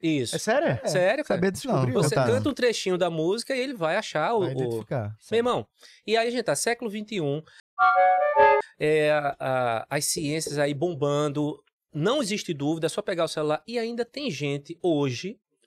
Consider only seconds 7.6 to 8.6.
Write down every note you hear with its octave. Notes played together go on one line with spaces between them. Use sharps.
F#5 C#6 D6 F6
C#5 F#5
D5
G#4 C#5 D5 A5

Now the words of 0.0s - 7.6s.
Isso. É sério? É. Sério, cara. Disso não. Você Cantar. canta um trechinho da música e ele vai achar o. vai o... identificar. Meu irmão, e aí gente tá, século XXI,